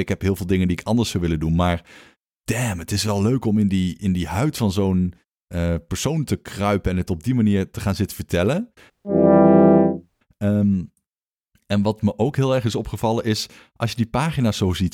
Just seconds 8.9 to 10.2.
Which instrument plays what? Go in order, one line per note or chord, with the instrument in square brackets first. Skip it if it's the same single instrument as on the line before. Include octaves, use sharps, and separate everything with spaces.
[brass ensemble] F2 E3 G3